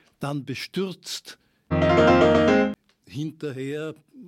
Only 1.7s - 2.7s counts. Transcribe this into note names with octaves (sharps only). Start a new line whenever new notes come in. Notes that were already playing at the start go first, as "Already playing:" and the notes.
Already playing: F2 D#3
D#4
F4
A#3 D#4
C4 F4
A#3 D#4
A#3 D#4
G#3 C4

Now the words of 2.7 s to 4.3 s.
Hinterher